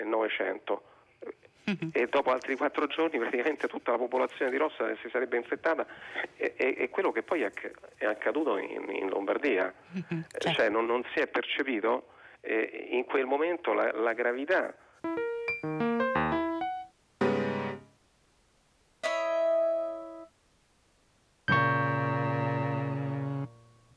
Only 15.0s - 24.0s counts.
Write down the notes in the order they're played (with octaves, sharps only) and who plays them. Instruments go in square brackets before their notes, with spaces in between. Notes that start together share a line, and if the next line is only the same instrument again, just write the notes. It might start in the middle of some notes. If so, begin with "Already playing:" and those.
[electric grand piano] E4
A#4
D7
D#3
A#3
C5
D#2
E4
F#5
[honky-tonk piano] G#2 C#3 G3 G#3 B3 C#4
[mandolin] E4 C#5 D#5 E5
[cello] A#2 [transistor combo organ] C#3 [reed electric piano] C#6 G6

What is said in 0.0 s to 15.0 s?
900 e dopo altri quattro giorni praticamente tutta la popolazione di Rossa si sarebbe infettata e, e, e quello che poi è, è accaduto in, in Lombardia, uh-huh. certo. cioè non, non, si è percepito eh, in quel momento la, la gravità